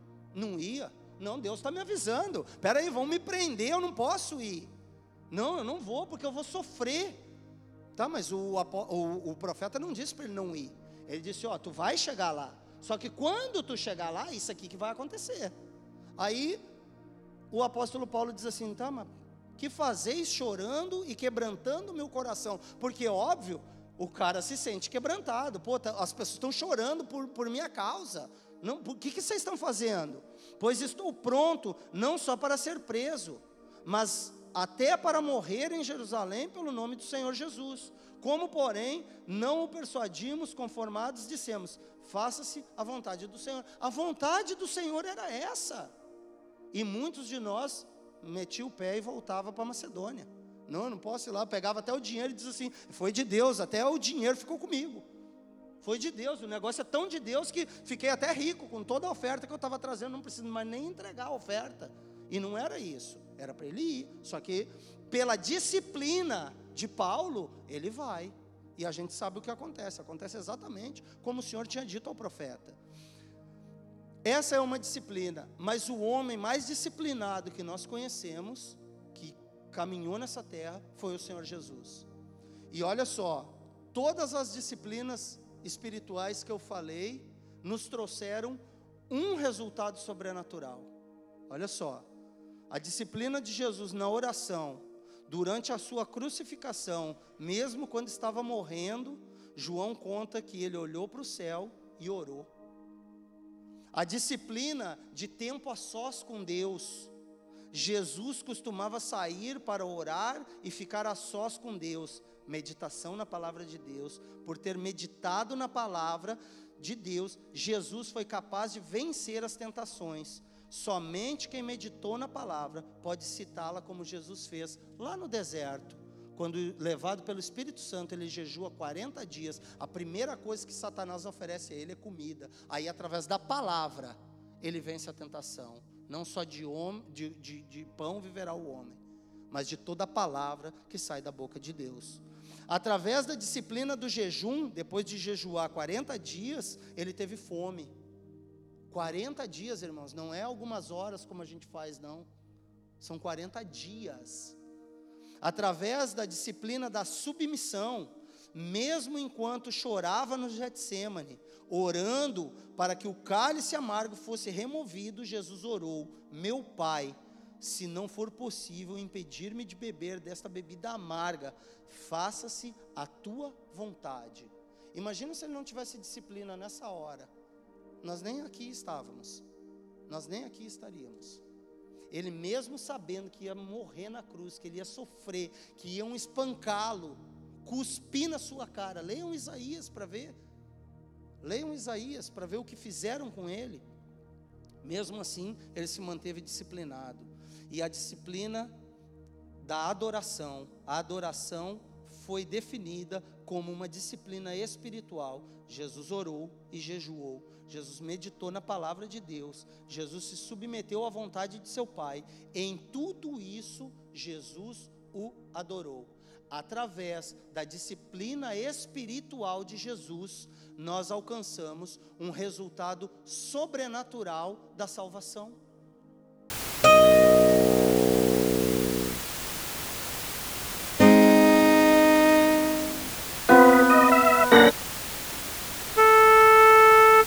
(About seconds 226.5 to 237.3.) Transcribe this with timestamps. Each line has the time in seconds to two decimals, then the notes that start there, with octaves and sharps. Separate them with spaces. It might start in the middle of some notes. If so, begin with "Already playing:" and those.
226.84 B1 D#5
231.00 G#3 C4 D#4
233.49 B3 C4 F4 B4
233.90 D#5
234.12 E5
234.52 F#2 D3 A#3 F#5 A#6
235.97 A4